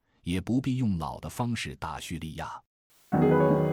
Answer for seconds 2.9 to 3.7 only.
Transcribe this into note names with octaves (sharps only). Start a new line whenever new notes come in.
E2 D#3 F#3 F#4
G#4
B4
C#5
D#3 F#3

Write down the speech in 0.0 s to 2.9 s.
也不必用老的方式打叙利亚，